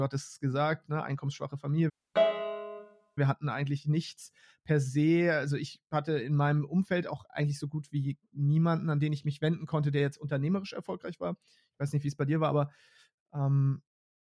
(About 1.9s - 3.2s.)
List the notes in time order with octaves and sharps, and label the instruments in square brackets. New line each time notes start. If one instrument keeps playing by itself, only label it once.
[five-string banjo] G#3 E5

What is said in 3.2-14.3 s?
Wir hatten eigentlich nichts per se. Also ich hatte in meinem Umfeld auch eigentlich so gut wie niemanden, an den ich mich wenden konnte, der jetzt unternehmerisch erfolgreich war. Ich weiß nicht, wie es bei dir war, aber ähm,